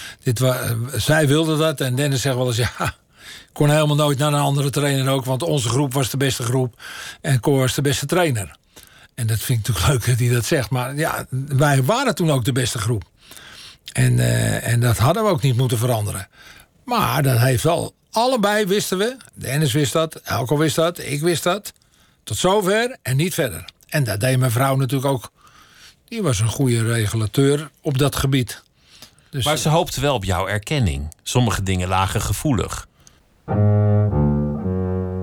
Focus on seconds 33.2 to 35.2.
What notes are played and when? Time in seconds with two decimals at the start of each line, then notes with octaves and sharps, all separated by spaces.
33.47 G#2
34.12 D2
34.59 F#2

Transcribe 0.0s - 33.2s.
Dit wa- eh, zij wilde dat. En Dennis zegt wel eens, ja, ik kon helemaal nooit naar een andere trainer ook. Want onze groep was de beste groep. En Cor was de beste trainer. En dat vind ik natuurlijk leuk dat hij dat zegt. Maar ja, wij waren toen ook de beste groep. En, eh, en dat hadden we ook niet moeten veranderen. Maar dat heeft wel... Allebei wisten we. Dennis wist dat. Elko wist dat. Ik wist dat. Tot zover en niet verder. En dat deed mijn vrouw natuurlijk ook. Die was een goede regulateur op dat gebied. Dus Maar ze hoopte wel op jouw erkenning. Sommige dingen lagen gevoelig.